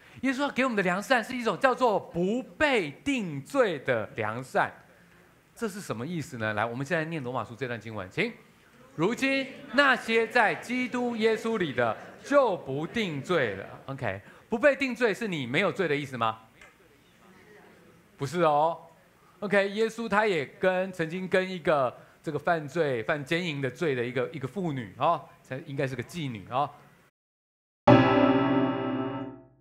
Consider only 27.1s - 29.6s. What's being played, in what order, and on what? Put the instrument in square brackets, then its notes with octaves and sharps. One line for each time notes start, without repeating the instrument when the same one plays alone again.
[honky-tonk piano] A#1 C3 C#4 D4 E4 G#5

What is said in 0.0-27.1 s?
耶稣要给我们的良善是一种叫做不被定罪的良善，这是什么意思呢？来，我们现在念罗马书这段经文，请。如今那些在基督耶稣里的就不定罪了。OK，不被定罪是你没有罪的意思吗？不是哦。OK，耶稣他也跟曾经跟一个这个犯罪犯奸淫的罪的一个一个妇女啊，才、应该是个妓女啊、哦，